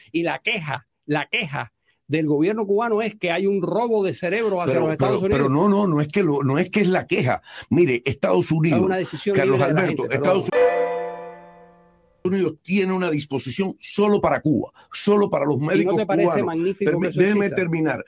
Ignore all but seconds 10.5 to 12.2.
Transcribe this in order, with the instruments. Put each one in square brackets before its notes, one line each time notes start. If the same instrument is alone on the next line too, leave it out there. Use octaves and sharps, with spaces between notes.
[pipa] F3 B4 D5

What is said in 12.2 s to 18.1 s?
Unidos tiene una disposición solo para Cuba, solo para los ¿Y médicos no te parece cubanos. magnífico Permi- que eso déjeme terminar.